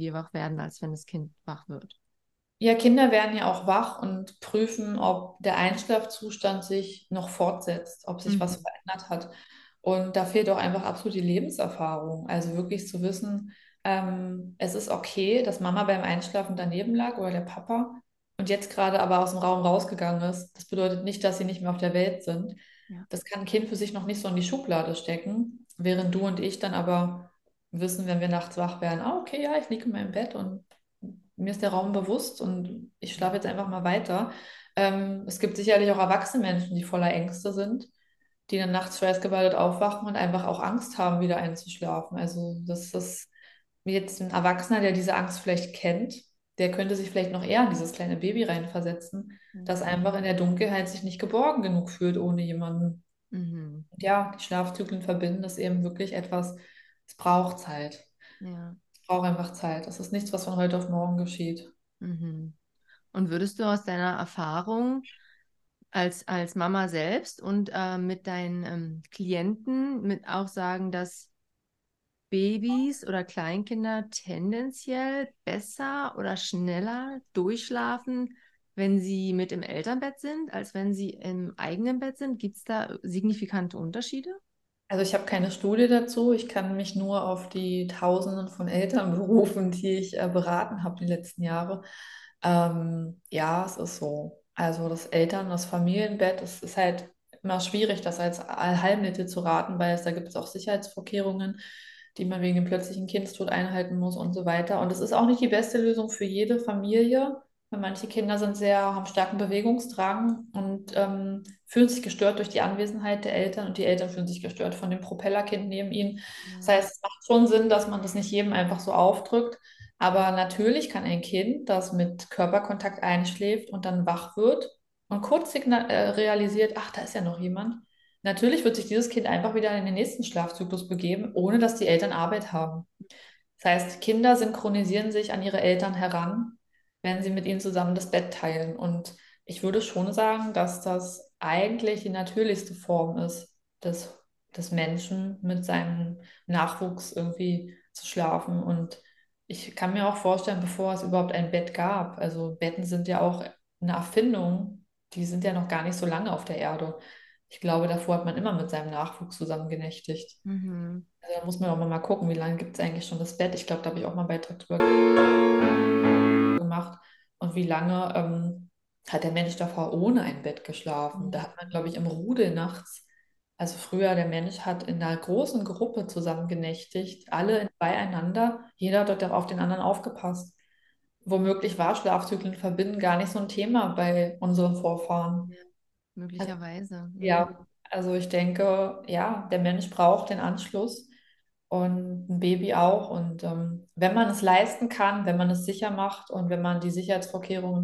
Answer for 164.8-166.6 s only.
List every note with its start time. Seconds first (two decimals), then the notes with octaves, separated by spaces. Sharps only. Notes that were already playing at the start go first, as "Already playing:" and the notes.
Already playing: A#3 F4 A4 C#5
165.16 A#3 F4 A4 C#5
165.60 A2 A3 C#4 A4
166.04 A2 A3 C#4 A4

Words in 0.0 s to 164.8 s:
wir wach werden, als wenn das Kind wach wird. Ja, Kinder werden ja auch wach und prüfen, ob der Einschlafzustand sich noch fortsetzt, ob sich was Mhm. verändert hat. Und da fehlt auch einfach absolut die Lebenserfahrung. Also wirklich zu wissen, ähm, es ist okay, dass Mama beim Einschlafen daneben lag oder der Papa und jetzt gerade aber aus dem Raum rausgegangen ist. Das bedeutet nicht, dass sie nicht mehr auf der Welt sind. Ja. Das kann ein Kind für sich noch nicht so in die Schublade stecken, während du und ich dann aber wissen, wenn wir nachts wach werden, ah, okay, ja, ich liege in meinem Bett und mir ist der Raum bewusst und ich schlafe jetzt einfach mal weiter. Ähm, es gibt sicherlich auch erwachsene Menschen, die voller Ängste sind, die dann nachts schweißgebadet aufwachen und einfach auch Angst haben, wieder einzuschlafen. Also das ist jetzt ein Erwachsener, der diese Angst vielleicht kennt, der könnte sich vielleicht noch eher in dieses kleine Baby reinversetzen, das einfach in der Dunkelheit sich nicht geborgen genug fühlt ohne jemanden. Mhm. Ja, die Schlafzyklen verbinden ist eben wirklich etwas, es braucht Zeit. Ja. Es braucht einfach Zeit. Das ist nichts, was von heute auf morgen geschieht. Mhm. Und würdest du aus deiner Erfahrung als, als Mama selbst und äh, mit deinen ähm, Klienten mit auch sagen, dass Babys oder Kleinkinder tendenziell besser oder schneller durchschlafen, wenn sie mit im Elternbett sind, als wenn sie im eigenen Bett sind? Gibt es da signifikante Unterschiede? Also ich habe keine Studie dazu. Ich kann mich nur auf die Tausenden von Eltern berufen, die ich äh, beraten habe die letzten Jahre. Ähm, ja, es ist so. Also das Eltern, das Familienbett, es ist halt immer schwierig, das als Allheilmittel zu raten, weil es, da gibt es auch Sicherheitsvorkehrungen, die man wegen dem plötzlichen Kindstod einhalten muss und so weiter. Und es ist auch nicht die beste Lösung für jede Familie, weil manche Kinder sind sehr, haben starken Bewegungsdrang und ähm, fühlen sich gestört durch die Anwesenheit der Eltern und die Eltern fühlen sich gestört von dem Propellerkind neben ihnen. Das heißt, es macht schon Sinn, dass man das nicht jedem einfach so aufdrückt. Aber natürlich kann ein Kind, das mit Körperkontakt einschläft und dann wach wird und kurz äh, realisiert, ach, da ist ja noch jemand. Natürlich wird sich dieses Kind einfach wieder in den nächsten Schlafzyklus begeben, ohne dass die Eltern Arbeit haben. Das heißt, Kinder synchronisieren sich an ihre Eltern heran, wenn sie mit ihnen zusammen das Bett teilen. Und ich würde schon sagen, dass das eigentlich die natürlichste Form ist, des, des Menschen mit seinem Nachwuchs irgendwie zu schlafen. Und ich kann mir auch vorstellen, bevor es überhaupt ein Bett gab, also Betten sind ja auch eine Erfindung, die sind ja noch gar nicht so lange auf der Erde. Ich glaube, davor hat man immer mit seinem Nachwuchs zusammen genächtigt. Mhm. Also da muss man auch mal gucken, wie lange gibt es eigentlich schon das Bett. Ich glaube, da habe ich auch mal einen Beitrag drüber